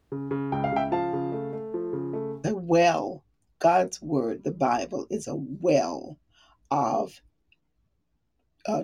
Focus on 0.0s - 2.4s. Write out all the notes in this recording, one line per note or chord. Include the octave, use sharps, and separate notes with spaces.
C#3
C#3
C#2 G5
F5
C#3 E5 G5
F3 F5 A5
C#3
A3
A3
F3
C#3
A3